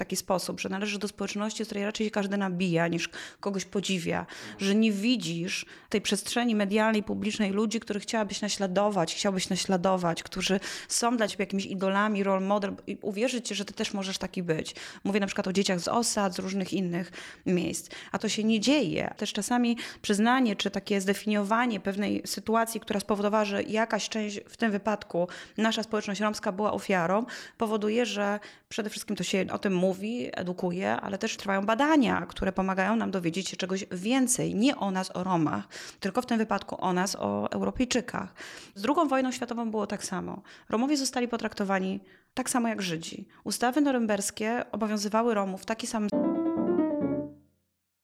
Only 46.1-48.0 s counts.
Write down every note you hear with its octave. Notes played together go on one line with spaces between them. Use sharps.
A#1 A#2 G3 C4 D4
E4
E4
E4
A#1 A#2 G3 C4 E4
F4
D#4
D4
F2 C#3 F3 G#3 C#4
D4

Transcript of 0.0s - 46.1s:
taki sposób, że należy do społeczności, z której raczej się każdy nabija, niż kogoś podziwia, że nie widzisz tej przestrzeni medialnej, publicznej ludzi, których chciałabyś naśladować, chciałbyś naśladować, którzy są dla ciebie jakimiś idolami, role model i uwierzyć że ty też możesz taki być. Mówię na przykład o dzieciach z osad, z różnych innych miejsc. A to się nie dzieje. Też czasami przyznanie, czy takie zdefiniowanie pewnej sytuacji, która spowodowała, że jakaś część, w tym wypadku nasza społeczność romska była ofiarą, powoduje, że przede wszystkim to się o tym mówi, edukuje, ale też trwają badania, które pomagają nam dowiedzieć się czegoś więcej, nie o nas, o Romach, tylko w tym wypadku o nas, o Europejczykach. Z drugą wojną światową było tak samo. Romowie zostali potraktowani tak samo jak Żydzi. Ustawy norymberskie obowiązywały Romów w takim samym